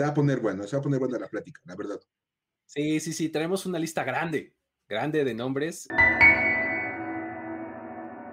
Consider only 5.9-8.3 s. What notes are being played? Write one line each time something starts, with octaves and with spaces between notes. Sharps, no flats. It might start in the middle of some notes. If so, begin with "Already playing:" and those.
Already playing: A6
B6
C#7